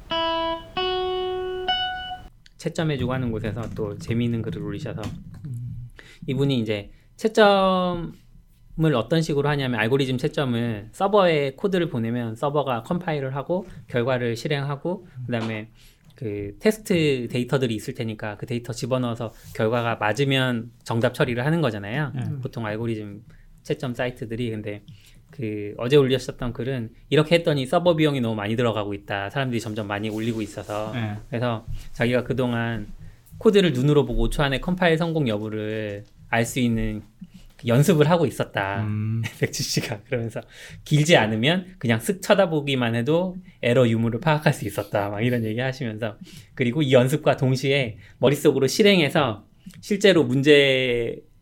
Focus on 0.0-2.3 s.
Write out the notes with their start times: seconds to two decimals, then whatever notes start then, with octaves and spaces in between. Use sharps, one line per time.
0.11 E4
0.77 F#4
1.68 F#5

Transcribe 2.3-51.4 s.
채점해주고 하는 곳에서 또 재미있는 글을 올리셔서 이분이 이제 채점을 어떤 식으로 하냐면 알고리즘 채점을 서버에 코드를 보내면 서버가 컴파일을 하고 결과를 실행하고 그다음에 그 테스트 데이터들이 있을 테니까 그 데이터 집어넣어서 결과가 맞으면 정답 처리를 하는 거잖아요. 음. 보통 알고리즘 채점 사이트들이 근데 그 어제 올리셨던 글은 이렇게 했더니 서버 비용이 너무 많이 들어가고 있다. 사람들이 점점 많이 올리고 있어서 예. 그래서 자기가 그동안 코드를 눈으로 보고 5초 안에 컴파일 성공 여부를 알 수 있는 그 연습을 하고 있었다. 음, 백준 씨가 그러면서 길지 않으면 그냥 쓱 쳐다보기만 해도 에러 유무를 파악할 수 있었다. 막 이런 얘기 하시면서 그리고 이 연습과 동시에 머릿속으로 실행해서 실제로 문제의